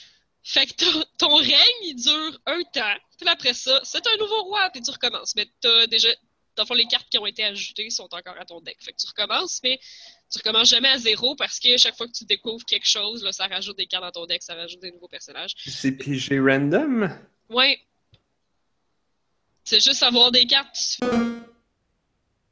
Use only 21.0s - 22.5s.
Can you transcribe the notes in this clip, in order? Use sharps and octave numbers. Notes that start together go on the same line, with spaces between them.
B3
A#3